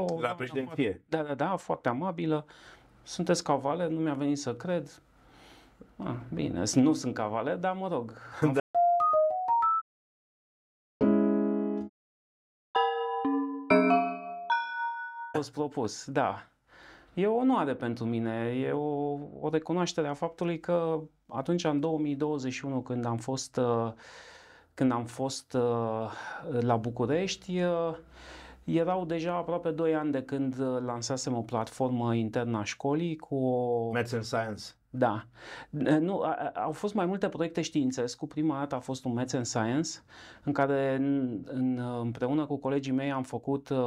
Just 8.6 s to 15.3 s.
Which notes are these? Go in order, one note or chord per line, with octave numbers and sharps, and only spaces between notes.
F5
D#6
D#5
F#5
A#5
E6
G#3 C#4 E4
A#4 G5 B5
C#4
F#3 C4 G#4 D#5 E6 D7
F5
A#5 F#6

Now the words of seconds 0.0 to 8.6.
La doamna președinție. Da, da, da, foarte amabilă. Sunteți cavaler, nu mi-a venit să cred. Ah, bine, nu sunt cavaler, dar mă rog, am Da.